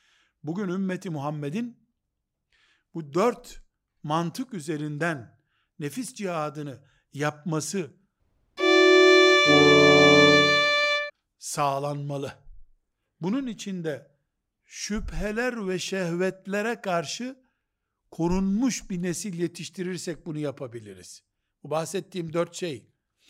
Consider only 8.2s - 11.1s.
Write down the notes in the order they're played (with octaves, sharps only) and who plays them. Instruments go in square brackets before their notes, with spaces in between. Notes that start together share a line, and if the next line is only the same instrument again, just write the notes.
[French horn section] E4 F#4 [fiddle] D5
[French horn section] F#2 D3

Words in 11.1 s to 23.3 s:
sağlanmalı. Bunun içinde şüpheler ve şehvetlere karşı korunmuş bir nesil yetiştirirsek bunu yapabiliriz. Bu bahsettiğim dört şey,